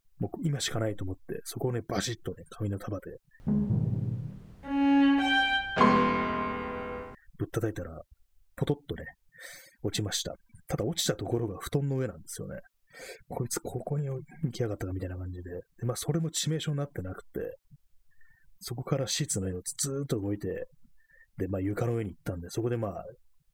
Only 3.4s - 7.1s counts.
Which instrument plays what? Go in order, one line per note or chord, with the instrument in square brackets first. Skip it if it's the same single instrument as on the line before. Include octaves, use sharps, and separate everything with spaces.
[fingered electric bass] D2 G#3
G#2 B2 D#3 G3
[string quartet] C#4
G5
[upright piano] F1 C#2 B3 C6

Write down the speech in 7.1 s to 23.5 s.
ぶったたいたら、ポトッとね、落ちました。ただ落ちたところが布団の上なんですよね。こいつここに行きやがったかみたいな感じで。で、まあそれも致命傷になってなくて、そこからシーツの上をずーっと動いて、で、まあ床の上に行ったんで、そこでまあ